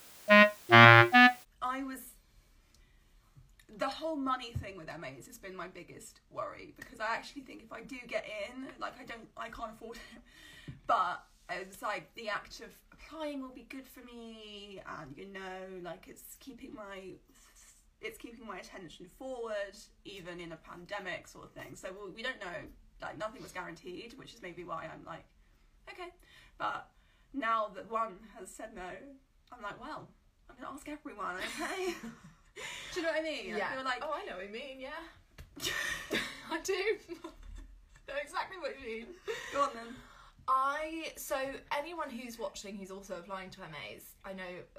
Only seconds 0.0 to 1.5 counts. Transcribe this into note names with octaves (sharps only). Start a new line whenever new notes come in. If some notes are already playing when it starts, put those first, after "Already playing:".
G#3
A#2 A#3
B3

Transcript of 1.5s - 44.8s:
I was. The whole money thing with MAs has been my biggest worry because I actually think if I do get in, like I don't, I can't afford it, but Uh, it's like the act of applying will be good for me, and you know, like it's keeping my, it's keeping my attention forward even in a pandemic sort of thing. So we we don't know, like nothing was guaranteed, which is maybe why I'm like, okay, but now that one has said no, I'm like, well, I'm gonna ask everyone, okay? Do you know what I mean? Yeah. like oh, I know what you mean. Yeah. I do. know exactly what you mean. go on then. I so anyone who's watching who's also applying to MAs, I know